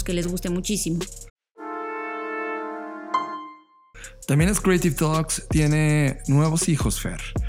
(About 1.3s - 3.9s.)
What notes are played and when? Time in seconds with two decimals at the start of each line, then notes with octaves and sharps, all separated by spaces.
1.58 G#3 A3 D#4 F4 A4
3.14 C6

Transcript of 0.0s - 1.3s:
que les guste muchísimo.